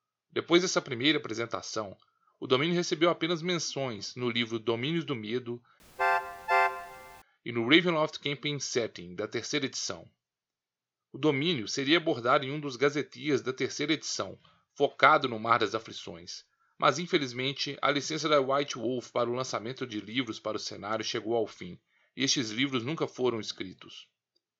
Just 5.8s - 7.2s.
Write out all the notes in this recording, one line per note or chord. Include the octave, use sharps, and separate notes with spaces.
G4 C5 F5 A5
G4 C5 F5 A5